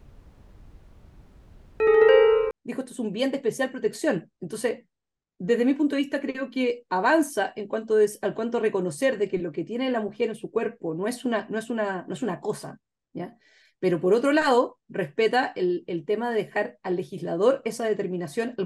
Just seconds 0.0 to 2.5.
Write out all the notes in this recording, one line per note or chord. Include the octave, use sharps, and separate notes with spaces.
A4
G#4
A4
A#4
C5